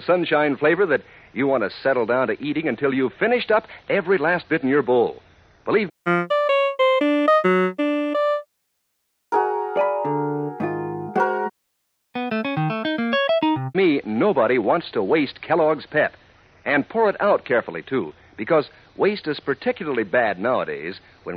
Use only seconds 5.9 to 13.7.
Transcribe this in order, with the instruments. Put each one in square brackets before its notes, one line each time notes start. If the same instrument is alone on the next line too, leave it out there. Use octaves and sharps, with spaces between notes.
[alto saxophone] F3
D5
C#5
C5
D4
D#5
F#3
D4
D5
[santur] F#4 G#4 A#4
[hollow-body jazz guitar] D5 G#5 B5
D3
G#2 D#3 F4
[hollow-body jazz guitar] G#3 C5 [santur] F#4 A#4
[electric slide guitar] B3
A3
C#4
D#3
A3
D#4
A#3
C#5
E5
D#4
C3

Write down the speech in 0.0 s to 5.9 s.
sunshine flavor that you want to settle down to eating until you've finished up every last bit in your bowl. Believe